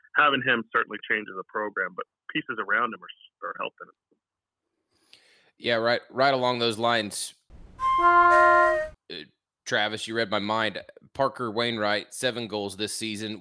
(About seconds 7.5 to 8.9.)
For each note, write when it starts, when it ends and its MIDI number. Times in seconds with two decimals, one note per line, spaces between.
7.80 8.29 84
8.01 8.72 65
8.30 8.82 75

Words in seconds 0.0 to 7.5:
having him certainly changes the program, but pieces around him are, are helping. Yeah, right. Right along those lines,